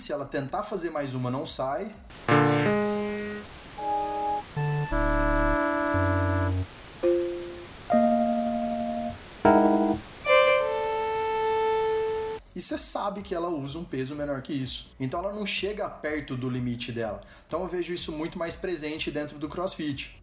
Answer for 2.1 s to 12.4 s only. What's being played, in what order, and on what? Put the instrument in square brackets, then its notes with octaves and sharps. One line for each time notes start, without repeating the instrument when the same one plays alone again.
[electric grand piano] A#2 D3
G#3
[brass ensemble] D#4 G#4 D5 G#5
[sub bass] D3 [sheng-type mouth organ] A5
[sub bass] D1 [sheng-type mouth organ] D4 E4
[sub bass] F#2
[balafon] F4 C5
[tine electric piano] A#3 D#5 F5
G#3 D#4 E4 A#4 F#5 G5
[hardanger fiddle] C5 D5
A4